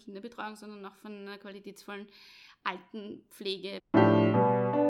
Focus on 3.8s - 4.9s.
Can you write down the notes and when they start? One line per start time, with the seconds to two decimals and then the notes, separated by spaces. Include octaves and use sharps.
3.94 A2 F3 A3 D4 G4
4.34 B2 G3 B3
4.73 B3 D4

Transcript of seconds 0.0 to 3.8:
Kinderbetreuung, sondern auch von einer qualitätsvollen Altenpflege